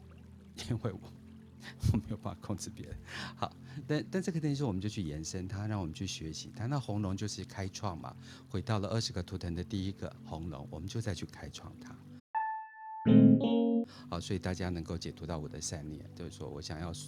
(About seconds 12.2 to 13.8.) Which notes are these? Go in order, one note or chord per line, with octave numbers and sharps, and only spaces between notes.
A5
A#2 D#3 G#3 A3 C4
A#3 C#4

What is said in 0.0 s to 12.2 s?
因为我。我没有办法控制别人，好，但但这个东西，我们就去延伸它，让我们去学习它。那红龙就是开创嘛，回到了二十个图腾的第一个红龙，我们就再去开创它。